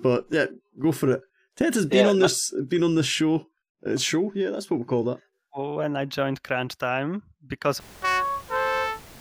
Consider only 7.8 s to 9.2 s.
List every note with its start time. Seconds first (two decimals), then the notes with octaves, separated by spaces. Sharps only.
8.03 F#4 C#5
8.51 A4 C5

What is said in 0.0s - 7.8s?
but yeah, go for it. Ted has been Yeah, on this been on this show. Uh, show, yeah, that's what we call that. When I joined Crunch Time because